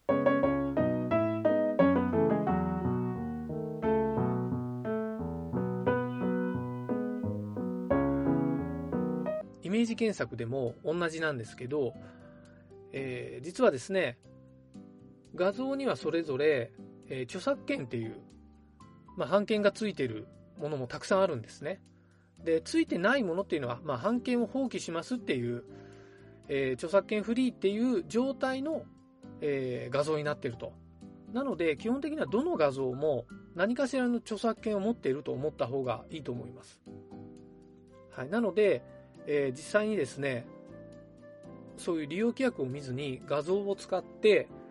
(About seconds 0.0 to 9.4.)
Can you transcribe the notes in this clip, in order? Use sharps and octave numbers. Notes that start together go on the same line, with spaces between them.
C#3 G#3 B3 C#4 C#5
C#4 C#5
C#2 C#4 C#5
B2 F#3 B3 D#4 D#5
A2 E4 E5
G#3 B3 D#4 D#5
F#2 C#4 C#5
B3 B4
C#3 E3 A3 A4
G#3 G#4
E2 F#3 F#4
B2 F#3
D#2
D#3 A3
C#2 A3 A4
B2 F#3 B3
B2
A3 A4
E2
B2 F#3 B3
B2 B3 B4
F#3 B3
B2
G#3 B3
G#2
F#3 B3
C#2 C#4 C#5
C#3 E3 B3
E2
D#3 F#3 B3
D#5